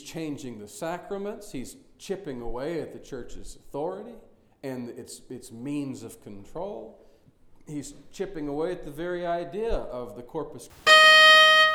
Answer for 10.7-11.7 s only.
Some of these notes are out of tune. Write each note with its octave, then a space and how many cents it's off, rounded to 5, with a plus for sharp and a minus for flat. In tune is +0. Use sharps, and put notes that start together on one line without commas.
D#5 +10